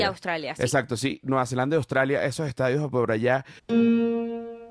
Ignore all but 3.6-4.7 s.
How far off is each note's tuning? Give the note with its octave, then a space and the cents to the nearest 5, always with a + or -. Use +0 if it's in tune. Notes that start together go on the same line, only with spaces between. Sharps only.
A#3 -10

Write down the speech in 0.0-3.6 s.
Y Australia, sí. Exacto, sí, Nueva Zelanda y Australia, esos estadios por allá,